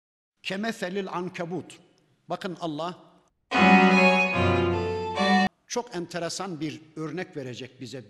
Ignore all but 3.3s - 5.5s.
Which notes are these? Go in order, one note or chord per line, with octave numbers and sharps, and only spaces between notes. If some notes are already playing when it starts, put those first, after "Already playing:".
F#3 G3 B3 C#4 F#4
C#5 G#5
F#2 B2 F3 F4
A4
G3 F#4 D5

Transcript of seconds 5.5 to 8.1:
çok enteresan bir örnek verecek bize.